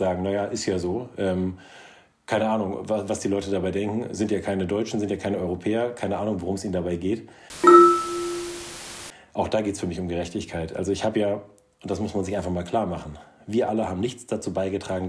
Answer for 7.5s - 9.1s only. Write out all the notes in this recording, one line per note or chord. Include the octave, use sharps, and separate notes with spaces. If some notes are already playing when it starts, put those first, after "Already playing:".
F4 E6